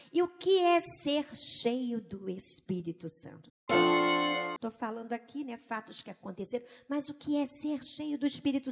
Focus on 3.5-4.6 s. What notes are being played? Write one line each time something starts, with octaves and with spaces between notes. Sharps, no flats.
F3 C4 D4 F4 A4 F#5 C6 C#6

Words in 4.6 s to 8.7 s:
Estou falando aqui, né, fatos que aconteceram, mas o que é ser cheio do Espírito